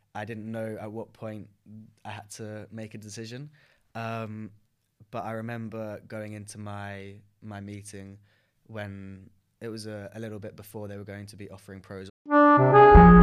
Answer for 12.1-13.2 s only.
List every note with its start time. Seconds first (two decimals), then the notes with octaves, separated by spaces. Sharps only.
12.29 D4
12.58 C3
12.73 G#4
12.95 F3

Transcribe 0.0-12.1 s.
I didn't know at what point I had to make a decision. Um, but I remember going into my my meeting when it was a, a little bit before they were going to be offering pros,